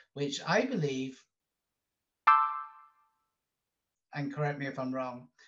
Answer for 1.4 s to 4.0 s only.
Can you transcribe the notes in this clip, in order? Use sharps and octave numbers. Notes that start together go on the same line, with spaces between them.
A5 C6 D6 E6 G6